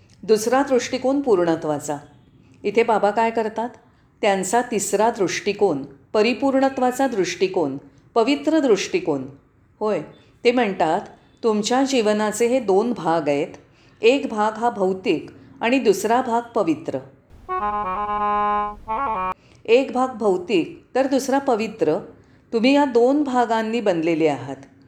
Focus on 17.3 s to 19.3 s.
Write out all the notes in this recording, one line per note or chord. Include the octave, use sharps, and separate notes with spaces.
F#4
G#3
G#3
F#3
G#3
G#3
G#3
A3
C#4
A3
F#3